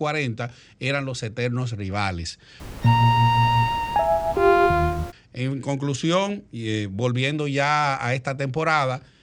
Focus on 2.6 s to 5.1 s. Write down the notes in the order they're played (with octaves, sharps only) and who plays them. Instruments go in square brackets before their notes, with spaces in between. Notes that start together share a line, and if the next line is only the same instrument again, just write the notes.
[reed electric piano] A#2 [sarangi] A#5
[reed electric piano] E5 G#5
[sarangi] F4 [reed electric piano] G4
[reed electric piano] D#2